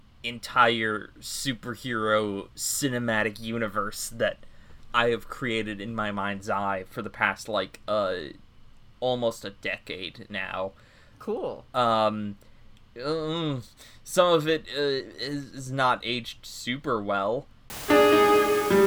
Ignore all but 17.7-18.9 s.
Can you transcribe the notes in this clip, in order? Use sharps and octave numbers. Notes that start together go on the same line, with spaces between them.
D4 G#4
D#4
G3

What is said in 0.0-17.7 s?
entire superhero cinematic universe that I have created in my mind's eye for the past like uh almost a decade now. cool. Um, um, some of it uh, is, is not aged super well.